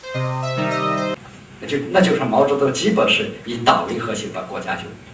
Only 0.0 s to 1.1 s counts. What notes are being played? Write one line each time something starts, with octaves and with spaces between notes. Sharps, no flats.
C5
C3 D#5
E5
D#3 G3 D#4
D#5
C5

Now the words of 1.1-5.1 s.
那就那就是毛泽东基本是以党为核心，把国家就